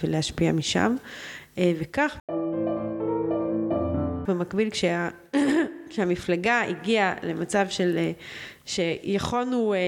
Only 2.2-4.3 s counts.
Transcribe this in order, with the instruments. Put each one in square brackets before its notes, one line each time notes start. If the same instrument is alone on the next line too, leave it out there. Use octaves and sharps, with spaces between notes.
[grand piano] E3 D5
A2 C5
D5
A2 C5
E3 A4
A#4
E3
D5
C5
A2
F2 D5
D3